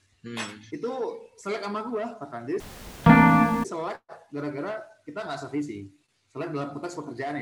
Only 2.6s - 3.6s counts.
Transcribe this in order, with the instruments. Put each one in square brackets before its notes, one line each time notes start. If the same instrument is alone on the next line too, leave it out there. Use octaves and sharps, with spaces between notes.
[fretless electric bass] E3 A3 C4 [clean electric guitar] A#3 D4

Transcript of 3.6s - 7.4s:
selek gara-gara kita nggak sevisi. Selek dalam konteks pekerjaan